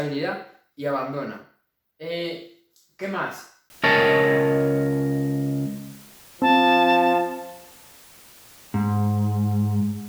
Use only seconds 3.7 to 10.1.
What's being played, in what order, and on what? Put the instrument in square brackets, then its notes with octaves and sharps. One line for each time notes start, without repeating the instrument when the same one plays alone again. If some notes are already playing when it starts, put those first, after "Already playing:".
[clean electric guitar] C#2 A#4 C#5 D#5 A5
[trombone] F3 [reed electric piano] C4 [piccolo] A5
[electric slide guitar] G#2